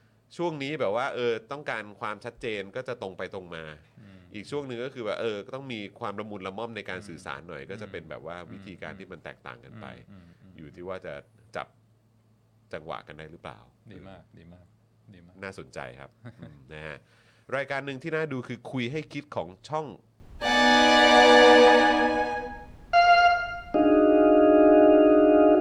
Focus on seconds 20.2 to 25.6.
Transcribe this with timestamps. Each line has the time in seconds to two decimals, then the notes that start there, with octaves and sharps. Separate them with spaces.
20.43 B3 D#4 D5 F#5 G#5
22.93 F5
23.74 D4 D#4 F#4 G#4 D#5 F5